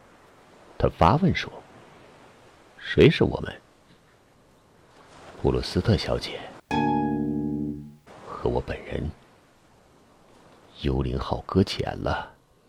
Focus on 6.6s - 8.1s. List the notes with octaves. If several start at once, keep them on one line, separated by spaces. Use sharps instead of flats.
D2 A2 A#3 G#5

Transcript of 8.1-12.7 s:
和我本人。幽灵号搁浅了，